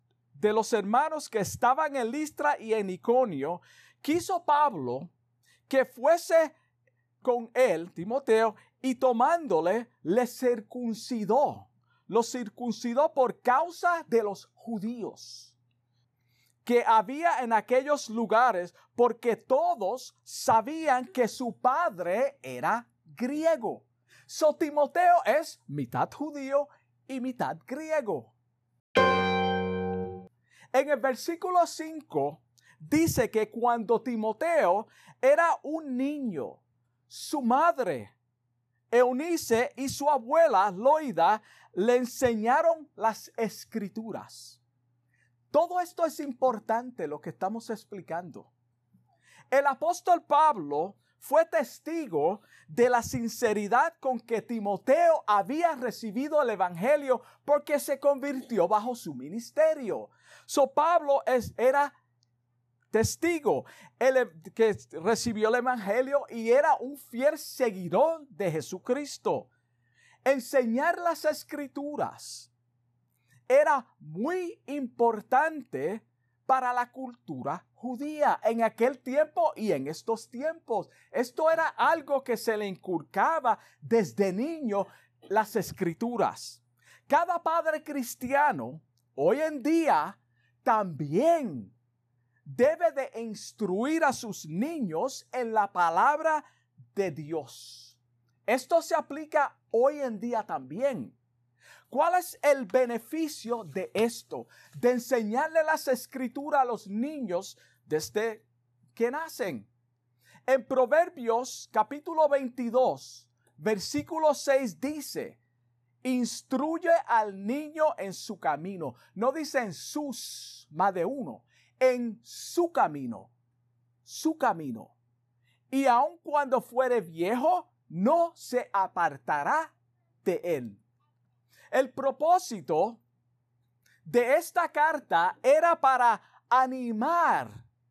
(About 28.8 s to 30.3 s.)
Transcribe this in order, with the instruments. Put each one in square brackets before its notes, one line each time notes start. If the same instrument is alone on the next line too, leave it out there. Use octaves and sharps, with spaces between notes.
[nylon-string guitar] F#2 [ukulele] C5 [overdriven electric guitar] G5